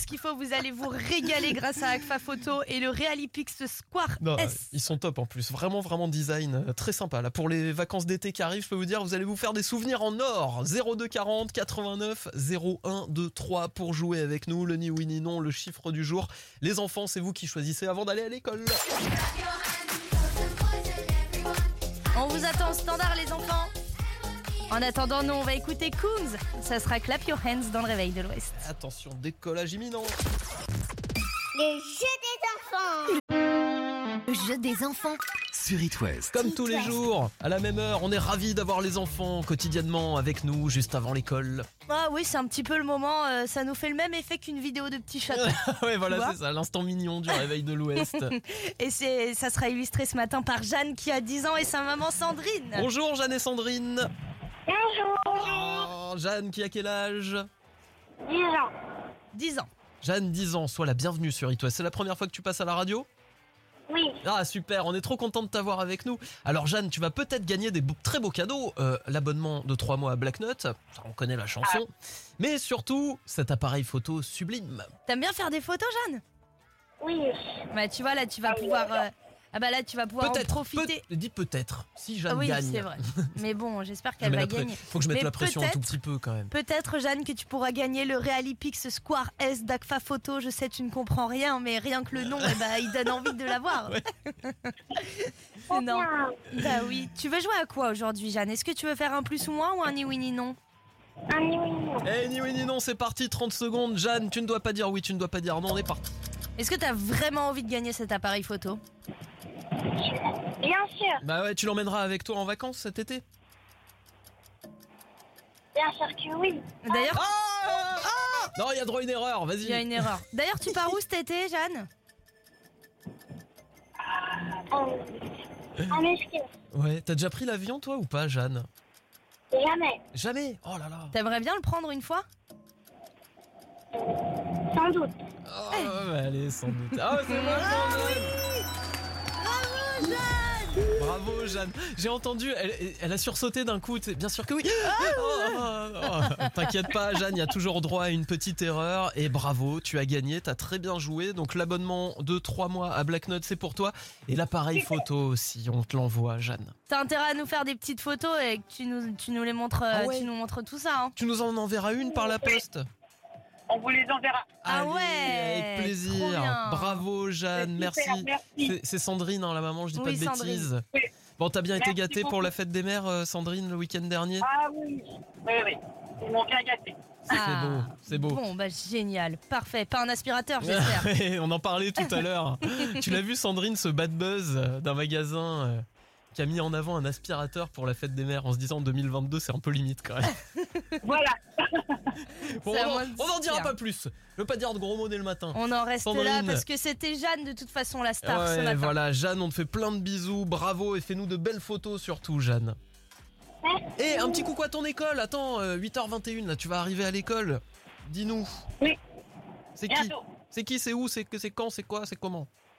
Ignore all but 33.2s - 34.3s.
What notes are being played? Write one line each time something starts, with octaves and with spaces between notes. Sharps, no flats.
C4 D#4
A3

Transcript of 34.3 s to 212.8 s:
Le jeu des enfants. sur It West. Comme tous les jours, à la même heure, on est ravis d'avoir les enfants quotidiennement avec nous juste avant l'école. Ah oui, c'est un petit peu le moment, euh, ça nous fait le même effet qu'une vidéo de petit chaton. ouais, voilà, c'est ça, l'instant mignon du réveil de l'Ouest. et c'est, ça sera illustré ce matin par Jeanne qui a 10 ans et sa maman Sandrine. Bonjour Jeanne et Sandrine. Bonjour. Oh, Jeanne qui a quel âge 10 ans. 10 ans. Jeanne, 10 ans, sois la bienvenue sur It West. C'est la première fois que tu passes à la radio Oui. Ah super, on est trop content de t'avoir avec nous. Alors Jeanne, tu vas peut-être gagner des beaux- très beaux cadeaux, euh, l'abonnement de 3 mois à Black Nut, ça on connaît la chanson, mais surtout cet appareil photo sublime. T'aimes bien faire des photos, Jeanne? Oui. Bah tu vois là, tu vas pouvoir. euh, Ah bah là, tu vas pouvoir en profiter. peut- dis peut-être, si Jeanne Ah oui, gagne. c'est vrai. Mais bon, j'espère Je qu'elle va gagner. Faut que je mette Mais la pression un tout peut-être- petit peu quand même. Peut-être, Jeanne, que tu pourras gagner le Realipix Square S d'Agfa Photo. Je sais, tu ne comprends rien, mais rien que le nom, eh ben, il donne envie de l'avoir. C'est non. Bah oui. Tu veux jouer à quoi aujourd'hui, Jeanne? Est-ce que tu veux faire un plus ou moins ou un ni oui ni non? Un ni oui ni non. Eh ni oui ni non, c'est parti, 30 secondes. Jeanne, tu ne dois pas dire oui, tu ne dois pas dire non, on est parti. Est-ce que tu as vraiment envie de gagner cet appareil photo? Bien sûr. Bah ouais, tu l'emmèneras avec toi en vacances cet été Bien sûr que oui. D'ailleurs, Non, il y a droit à une erreur, vas-y. il y a une erreur. D'ailleurs, tu pars où cet été, Jeanne? Euh, en esquive. Ouais, t'as déjà pris l'avion toi ou pas, Jeanne? Jamais. Jamais? Oh là là T'aimerais bien le prendre une fois? Sans doute. Oh, ouais, allez, sans doute. Ah, c'est moi, Bravo, Jeanne Bravo, Jeanne. J'ai entendu, elle, elle a sursauté d'un coup. Bien sûr que oui. Oh, oh, oh. T'inquiète pas, Jeanne, il y a toujours droit à une petite erreur. Et bravo, tu as gagné, t'as très bien joué. Donc l'abonnement de 3 mois à Black Note, c'est pour toi. Et l'appareil photo aussi, on te l'envoie, Jeanne. T'as intérêt à nous faire des petites photos et que tu nous, tu nous les montres, euh, Ah ouais tu nous montres tout ça. Hein. Tu nous en enverras une par la poste On vous les enverra. Ah Allez, ouais, Avec plaisir. Bravo, Jeanne, merci. merci. C'est- Sandrine, hein, la maman, je dis Oui, pas de Sandrine. bêtises. Oui. Bon, t'as bien été gâtée pour la fête des mères, euh, Sandrine, le week-end dernier? Ah oui. Oui, oui. Ils m'ont bien gâté. C'est Ah. beau, c'est beau. Bon, bah génial, parfait. Pas un aspirateur, j'espère. On en parlait tout à l'heure. tu l'as vu, Sandrine, ce bad buzz euh, d'un magasin euh, qui a mis en avant un aspirateur pour la fête des mères en se disant 2022, c'est un peu limite quand même. Voilà. Bon, on, moi en- de on en dira pas plus. Je veux pas dire de gros mots dès le matin. On en reste là parce que c'était Jeanne de toute façon la star ce Ouais, matin. voilà, Jeanne, on te fait plein de bisous, bravo et fais-nous de belles photos surtout, Jeanne. Et un petit coucou à ton école, attends, euh, 8h21, là, tu vas arriver à l'école. Dis-nous. Oui. C'est qui. C'est qui, c'est où, c'est que c'est quand, c'est quoi, c'est comment